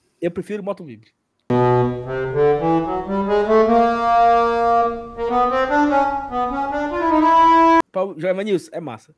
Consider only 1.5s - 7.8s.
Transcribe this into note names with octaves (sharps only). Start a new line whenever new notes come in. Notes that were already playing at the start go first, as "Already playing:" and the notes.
Already playing: B2
C3
D3
E3
F#3
G3
G#3
A3
A#3
A#3
B3
C4
D4
C#4
B3
C#4
D4
F4
E4
D#4
E4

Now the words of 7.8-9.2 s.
Joevanilson, é massa.